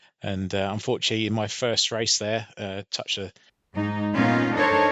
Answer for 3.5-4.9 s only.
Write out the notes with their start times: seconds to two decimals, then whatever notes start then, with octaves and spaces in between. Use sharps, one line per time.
3.74 G#2 D#4
4.14 A#2 B3 C#4 D#4 F4
4.55 D4 D#4 A4 A#4 C5 C#5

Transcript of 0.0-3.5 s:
And uh, unfortunately, in my first race there, uh, touched a,